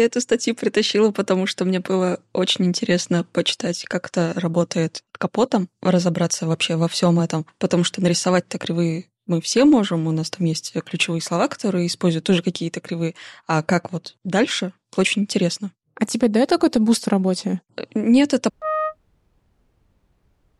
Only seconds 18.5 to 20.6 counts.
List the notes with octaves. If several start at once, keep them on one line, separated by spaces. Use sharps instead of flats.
D#5